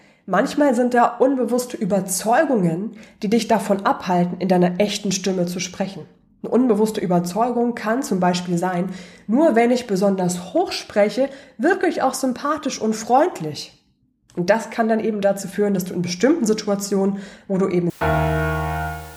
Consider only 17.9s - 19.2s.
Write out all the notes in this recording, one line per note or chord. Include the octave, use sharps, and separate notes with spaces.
D#2 E4 A#4 G#5